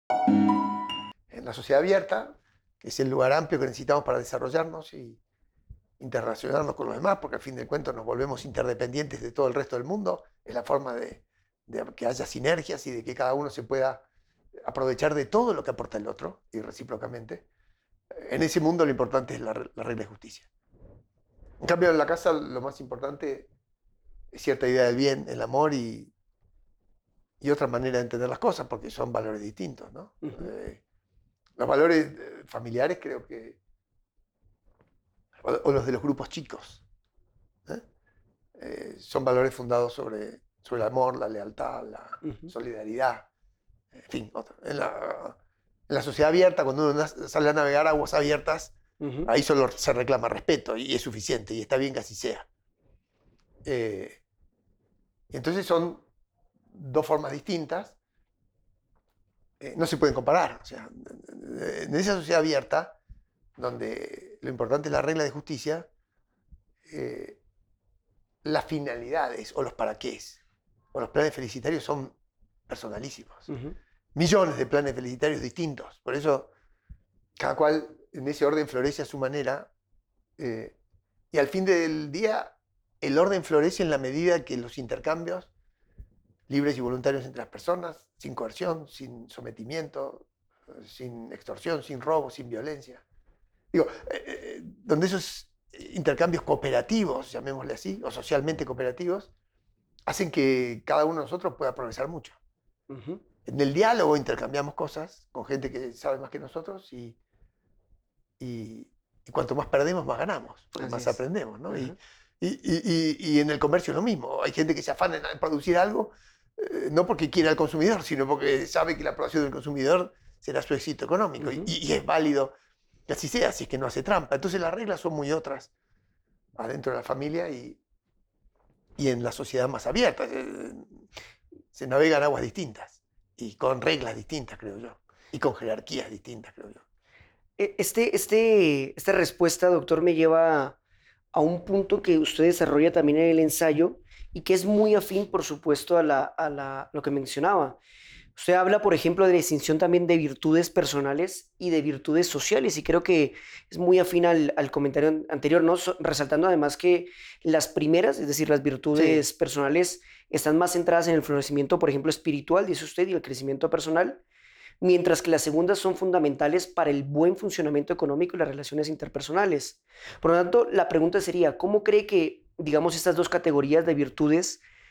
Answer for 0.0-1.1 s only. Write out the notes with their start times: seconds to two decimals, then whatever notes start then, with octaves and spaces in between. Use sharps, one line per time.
0.10 F#5
0.27 G#2
0.48 B5
0.89 F7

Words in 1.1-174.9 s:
la sociedad abierta, que es el lugar amplio que necesitamos para desarrollarnos y interrelacionarnos con los demás, porque al fin del cuento nos volvemos interdependientes de todo el resto del mundo, es la forma de, de que haya sinergias y de que cada uno se pueda aprovechar de todo lo que aporta el otro y recíprocamente en ese mundo lo importante es la, regla de justicia. En cambio, en la casa lo más importante es cierta idea del bien, el amor y, y otra manera de entender las cosas, porque son valores distintos. ¿no? Eh, los valores eh, familiares creo que, o, los de los grupos chicos, ¿eh? son valores fundados sobre, sobre el amor, la lealtad, la solidaridad, en fin, en la, en la sociedad abierta, cuando uno sale a navegar aguas abiertas, ahí solo se reclama respeto y es suficiente y está bien que así sea. Eh, entonces son dos formas distintas, eh, no se pueden comparar. O sea, en esa sociedad abierta, donde lo importante es la regla de justicia, eh, las finalidades o los para qué o los planes felicitarios son personalísimos millones de planes felicitarios distintos. Por eso, cada cual en ese orden florece a su manera. Eh, y al fin del día, el orden florece en la medida que los intercambios libres y voluntarios entre las personas, sin coerción, sin sometimiento, sin extorsión, sin robo, sin violencia. Digo, eh, eh, donde esos intercambios cooperativos, llamémosle así, o socialmente cooperativos, hacen que cada uno de nosotros pueda progresar mucho. En el diálogo intercambiamos cosas con gente que sabe más que nosotros y, y, cuanto más perdemos, más ganamos, porque más aprendemos. ¿no? y, y, en el comercio lo mismo. Hay gente que se afana en producir algo, eh, no porque quiera al consumidor, sino porque sabe que la aprobación del consumidor será su éxito económico. y, es válido que así sea, si es que no hace trampa. Entonces las reglas son muy otras adentro de la familia y, y en la sociedad más abierta. Eh, se navegan aguas distintas y con reglas distintas, creo yo, y con jerarquías distintas, creo yo. E, este, este, esta respuesta, doctor, me lleva a un punto que usted desarrolla también en el ensayo y que es muy afín, por supuesto, a, la, a la, lo que mencionaba. Usted habla, por ejemplo, de la distinción también de virtudes personales y de virtudes sociales, y creo que es muy afín al, al comentario anterior, ¿no? resaltando además que las primeras, es decir, las virtudes sí. personales, están más centradas en el florecimiento, por ejemplo, espiritual, dice usted, y el crecimiento personal, mientras que las segundas son fundamentales para el buen funcionamiento económico y las relaciones interpersonales. Por lo tanto, la pregunta sería, ¿cómo cree que, digamos, estas dos categorías de virtudes,